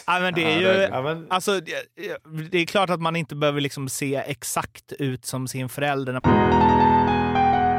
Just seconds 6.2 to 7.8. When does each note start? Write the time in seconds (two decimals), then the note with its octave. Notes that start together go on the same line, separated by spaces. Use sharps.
6.24 E2 B2 G#3 A#5
6.52 A#5
6.61 A5
6.69 A#5
6.80 A5
7.07 G#5
7.35 G5
7.53 F#5